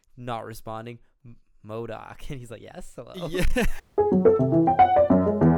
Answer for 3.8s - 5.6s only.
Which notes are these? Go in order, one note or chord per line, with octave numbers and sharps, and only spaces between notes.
G#4
F#3
A4
C3
E3
G5
F#5
D5
F#2
G#3
E2